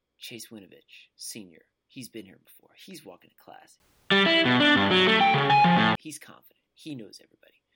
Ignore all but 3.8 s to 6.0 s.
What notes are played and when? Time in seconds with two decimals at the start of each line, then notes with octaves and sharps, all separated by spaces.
4.12 G3
4.26 E4
4.45 B2
4.60 D4
4.76 G2
4.91 F#3
5.07 A3
5.21 G5
5.34 C#3
5.50 G#5
5.64 F3
5.76 A2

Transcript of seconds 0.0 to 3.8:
Chase Winovich, senior? He's been here before. He's walking to class.